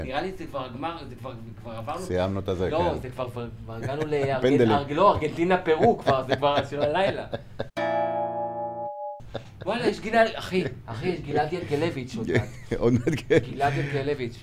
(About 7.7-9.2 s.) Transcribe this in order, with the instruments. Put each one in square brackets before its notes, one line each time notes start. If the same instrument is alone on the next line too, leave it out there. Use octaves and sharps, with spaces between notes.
[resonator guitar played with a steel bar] F2 A#2 E4 [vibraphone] D5 G#5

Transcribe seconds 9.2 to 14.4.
וואלה, יש גלעד, אחי, אחי, יש גלעד ינקלביץ' עוד מעט. עוד מעט כן. גלעד ינקלביץ'.